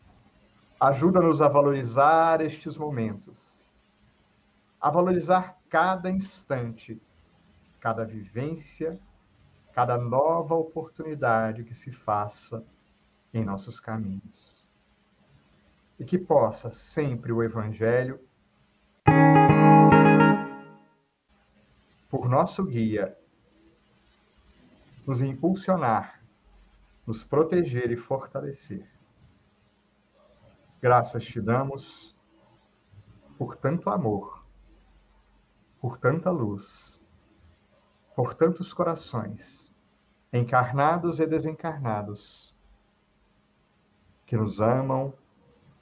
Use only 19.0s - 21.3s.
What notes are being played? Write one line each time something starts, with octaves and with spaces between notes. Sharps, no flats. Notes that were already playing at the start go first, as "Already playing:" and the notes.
D#3 C#4 G#4
G#4
D#3 G#3 C#4 G#4
D#3 G#3 C#4 A#4
G#4
A#4